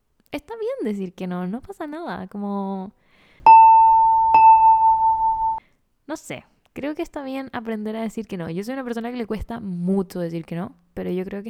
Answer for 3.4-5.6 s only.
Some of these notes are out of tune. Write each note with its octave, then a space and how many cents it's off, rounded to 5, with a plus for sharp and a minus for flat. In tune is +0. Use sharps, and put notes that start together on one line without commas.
A5 +30
A5 +20